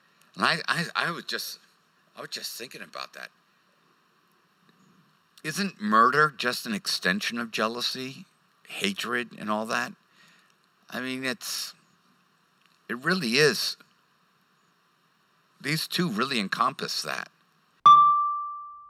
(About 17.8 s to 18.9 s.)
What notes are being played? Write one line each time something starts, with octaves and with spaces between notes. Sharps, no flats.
D6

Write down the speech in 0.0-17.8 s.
and I, I, I was just, I was just thinking about that. Isn't murder just an extension of jealousy, hatred, and all that? I mean, it's, it really is. These two really encompass that.